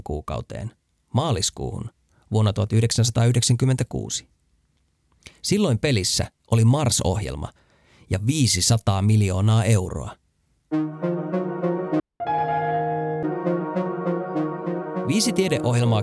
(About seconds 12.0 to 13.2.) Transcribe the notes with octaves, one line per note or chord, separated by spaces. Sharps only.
F5
D#3 G#5
G#5
F5